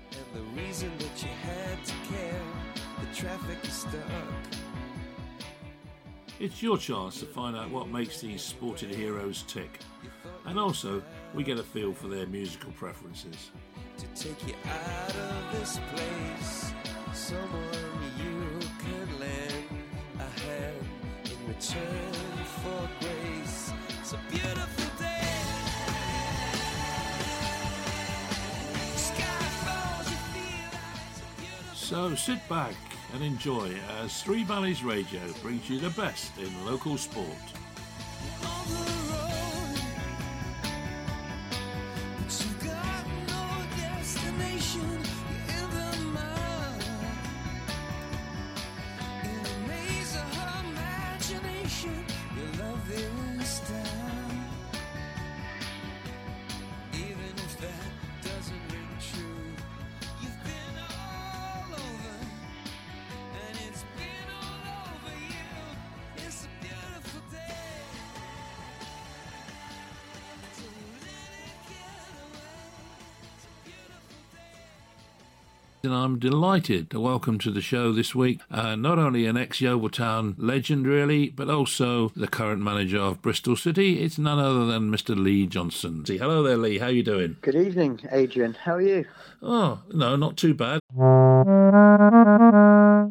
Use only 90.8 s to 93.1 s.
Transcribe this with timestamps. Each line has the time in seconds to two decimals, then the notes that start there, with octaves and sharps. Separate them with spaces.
90.92 C3
91.45 G3
91.71 G#3
91.98 G#3
92.11 A#3
92.25 G#3
92.38 A#3
92.51 G#3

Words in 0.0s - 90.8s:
And the reason that you had to care, the traffic is stuck. It's your chance to find out what makes these sported heroes tick. And also, we get a feel for their musical preferences. to take you out of this place. Someone you can lend a hand in return for grace. It's a beautiful day. Sky falls, you feel like it's a beautiful So sit back and enjoy as Three Valleys Radio brings you the best in local sport. I'm delighted to welcome to the show this week uh, not only an ex Yeovil Town legend, really, but also the current manager of Bristol City. It's none other than Mr. Lee Johnson. See, hello there, Lee. How are you doing? Good evening, Adrian. How are you? Oh no, not too bad.